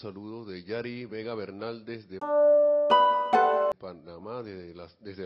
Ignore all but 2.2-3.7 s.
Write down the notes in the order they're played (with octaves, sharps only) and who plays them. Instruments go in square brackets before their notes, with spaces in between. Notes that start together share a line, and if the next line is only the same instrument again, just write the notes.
[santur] D4
[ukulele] B4 B5 [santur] D#6
[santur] G3 C5 E5 [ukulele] A4 B4 F#5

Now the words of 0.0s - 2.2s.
saludos de Yari Vega Bernal desde